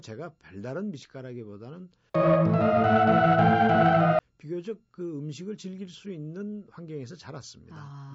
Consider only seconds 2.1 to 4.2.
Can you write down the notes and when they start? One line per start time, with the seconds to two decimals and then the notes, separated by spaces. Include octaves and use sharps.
2.14 E3 C#5 D#5
2.45 A2
2.54 E5
2.61 D#5 F5
2.76 A2
2.84 E5 F#5
3.07 E3 E5 F#5
3.38 A2 F5 G5
3.69 E3 E5 F#5
3.85 G5
3.93 F#5
4.00 D#5 F5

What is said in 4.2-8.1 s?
비교적 그 음식을 즐길 수 있는 환경에서 자랐습니다. 아.